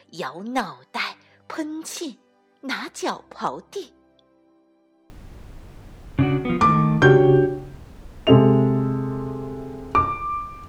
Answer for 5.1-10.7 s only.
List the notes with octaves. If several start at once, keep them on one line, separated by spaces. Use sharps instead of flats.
C#3 D4 F#4
F3 B3
D#3 A3 D6
C#3 D4 F#4 G4 C#5 G5 G6
C3 G#3 A4 E5 F7
D6